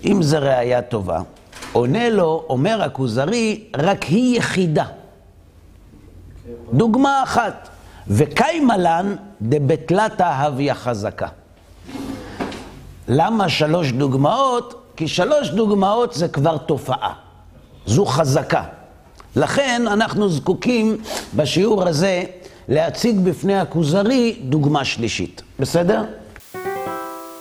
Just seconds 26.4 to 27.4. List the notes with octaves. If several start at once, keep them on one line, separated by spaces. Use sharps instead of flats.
F#4
G4
C5
E4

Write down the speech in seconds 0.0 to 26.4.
אם זו ראייה טובה, עונה לו, אומר הכוזרי, רק היא יחידה. דוגמה אחת, וקיימה לן דבטלתא הוויה חזקה. למה שלוש דוגמאות? כי שלוש דוגמאות זה כבר תופעה. זו חזקה. לכן אנחנו זקוקים בשיעור הזה להציג בפני הכוזרי דוגמה שלישית. בסדר?